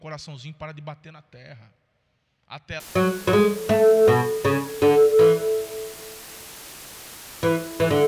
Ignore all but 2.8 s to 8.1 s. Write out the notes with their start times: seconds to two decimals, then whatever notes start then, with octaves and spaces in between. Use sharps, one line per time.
2.95 F#3
3.27 F#3
3.33 G#3
3.69 A3
4.08 B2
4.45 C#3
4.82 D3
5.19 E3
7.43 E3
7.80 E3
7.91 D3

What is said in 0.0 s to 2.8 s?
coraçãozinho para de bater na terra. Até